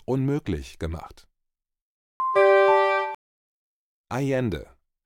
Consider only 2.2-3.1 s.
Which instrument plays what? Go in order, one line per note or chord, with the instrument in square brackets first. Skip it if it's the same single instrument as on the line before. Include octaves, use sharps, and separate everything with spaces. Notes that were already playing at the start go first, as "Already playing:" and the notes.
Already playing: [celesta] C6
[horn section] G4 [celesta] D5
[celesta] A5